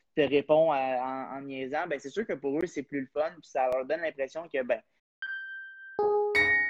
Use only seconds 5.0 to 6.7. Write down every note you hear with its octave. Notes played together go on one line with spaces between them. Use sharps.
G6
G#4
A#6 C#7